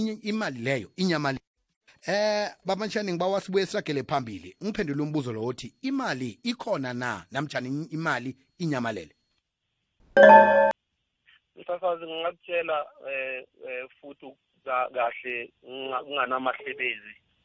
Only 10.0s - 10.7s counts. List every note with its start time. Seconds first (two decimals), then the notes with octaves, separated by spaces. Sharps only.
10.17 C#5
10.23 D#5
10.29 A5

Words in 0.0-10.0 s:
imali leyo inyama eh babanshani ngibawa sibuye siragele phambili. Ngiphendule umbuzo lo wothi imali ikhona na? Namtshani imali inyamalele